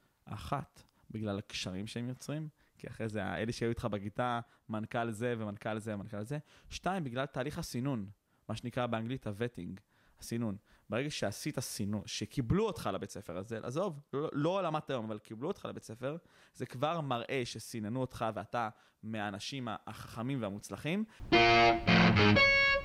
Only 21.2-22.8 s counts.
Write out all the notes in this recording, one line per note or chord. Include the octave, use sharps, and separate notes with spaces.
A#3 F4
A2 F3
G#2 G#3
C#5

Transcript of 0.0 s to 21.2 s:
אחת, בגלל הקשרים שהם יוצרים, כי אחרי זה, אלה שהיו איתך בכיתה, מנכ"ל זה ומנכ"ל זה ומנכ"ל זה. שתיים, בגלל תהליך הסינון, מה שנקרא באנגלית הווטינג, הסינון. ברגע שעשית סינון, שקיבלו אותך לבית ספר הזה, עזוב, לא, לא למדת היום, אבל קיבלו אותך לבית ספר, זה כבר מראה שסיננו אותך ואתה מהאנשים החכמים והמוצלחים,